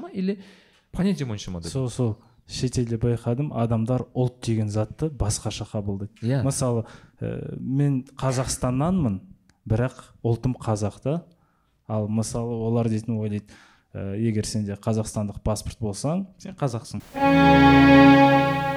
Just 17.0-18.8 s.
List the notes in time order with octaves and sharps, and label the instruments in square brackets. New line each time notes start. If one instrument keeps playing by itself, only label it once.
[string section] D#2 C#3 E3 C#4